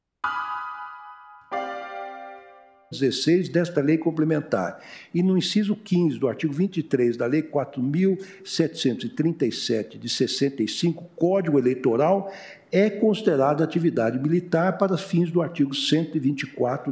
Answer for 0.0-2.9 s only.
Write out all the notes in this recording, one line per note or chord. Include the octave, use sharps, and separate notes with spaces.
G#5 B5 D6 D#6 F6 F#6
C4 G4 D5 F5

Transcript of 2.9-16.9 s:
16 desta lei complementar, e no inciso 15 do artigo 23 da lei 4737 de 65, Código Eleitoral, é considerada atividade militar para fins do artigo 124